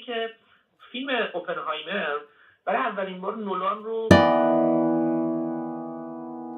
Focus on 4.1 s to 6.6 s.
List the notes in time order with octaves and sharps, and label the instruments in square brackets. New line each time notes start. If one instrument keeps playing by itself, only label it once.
[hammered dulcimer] D#3 E3 B3 [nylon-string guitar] D5 D#5